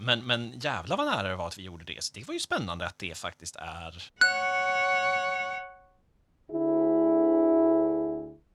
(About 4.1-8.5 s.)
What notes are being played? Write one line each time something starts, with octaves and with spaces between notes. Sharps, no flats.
C#5 F#5 F#6
D2 E4 G#4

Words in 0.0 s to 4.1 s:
Men, men jävlar vad nära det var att vi gjorde det. Så det var ju spännande att det faktiskt är...